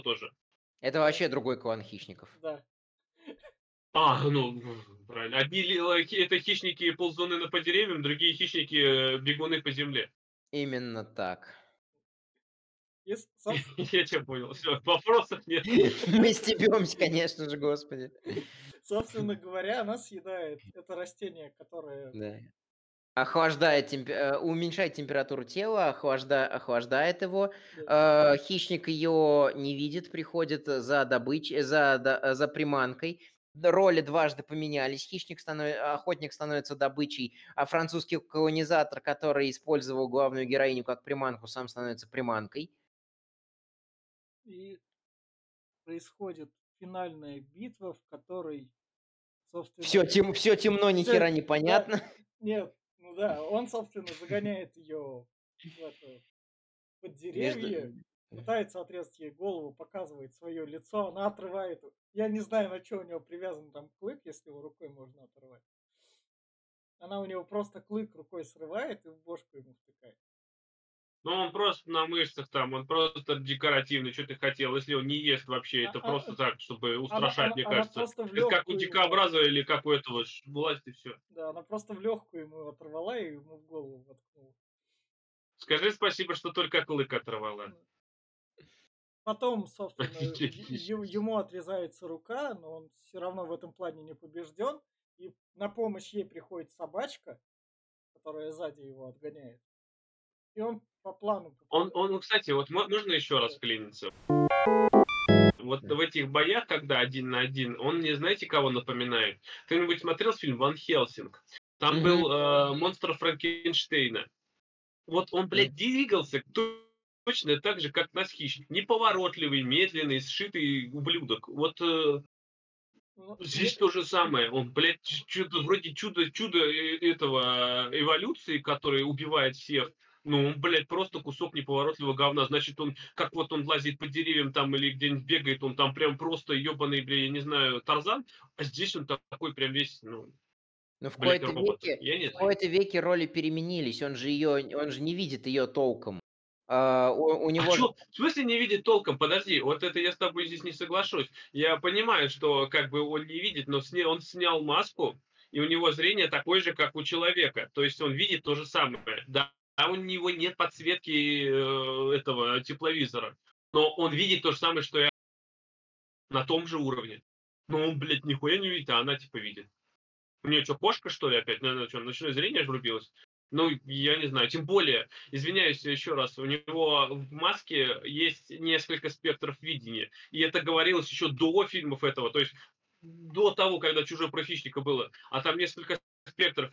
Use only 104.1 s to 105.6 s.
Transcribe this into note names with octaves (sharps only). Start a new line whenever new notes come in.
D3 F4
C#5 F5 G5
A3 G#4 B4
G#3 A3 C4 E4 F#4 G4
D6
G#2 E3 F#3 G#3 E5 G#6